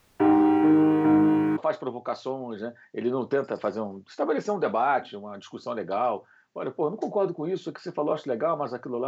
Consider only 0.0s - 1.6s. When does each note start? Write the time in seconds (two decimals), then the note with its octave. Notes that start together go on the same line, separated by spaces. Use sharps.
0.20 G#2 G4
0.63 D#3
1.04 G#2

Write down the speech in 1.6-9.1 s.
faz provocações, né? ele não tenta fazer um. estabelecer um debate, uma discussão legal. Olha, pô, não concordo com isso, o que você falou acho legal, mas aquilo lá